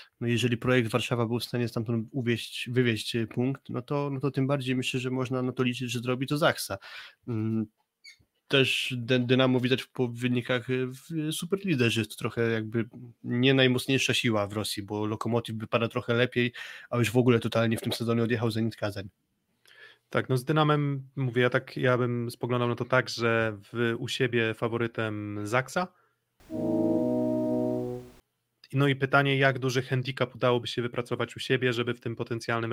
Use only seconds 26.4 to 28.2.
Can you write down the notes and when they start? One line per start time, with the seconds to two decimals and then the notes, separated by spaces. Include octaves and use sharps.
26.52 A2 E3 B3 D#4
27.00 B2
27.48 B2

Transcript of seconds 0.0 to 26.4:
No jeżeli projekt Warszawa był w stanie stamtąd uwieść, wywieźć punkt, no to, no to tym bardziej myślę, że można na to liczyć, że zrobi to Zaksa. Też Dynamo widać po wynikach w Superlidze, że jest trochę jakby nie najmocniejsza siła w Rosji, bo Lokomotiv wypada trochę lepiej, a już w ogóle totalnie w tym sezonie odjechał Zenit Kazań. Tak, no z Dynamem mówię, ja tak, ja bym spoglądał na to tak, że w, u siebie faworytem Zaksa,